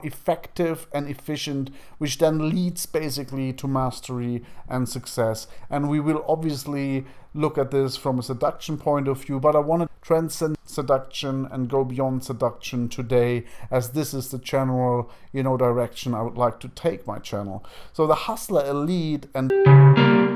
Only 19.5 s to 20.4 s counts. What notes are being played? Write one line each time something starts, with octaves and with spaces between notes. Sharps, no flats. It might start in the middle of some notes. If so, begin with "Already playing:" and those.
Already playing: G4
C#3
G3 A#3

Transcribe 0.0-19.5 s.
effective and efficient, which then leads basically to mastery and success. And we will obviously look at this from a seduction point of view, but I want to transcend seduction and go beyond seduction today, as this is the general, you know, direction I would like to take my channel. So the Hustler Elite and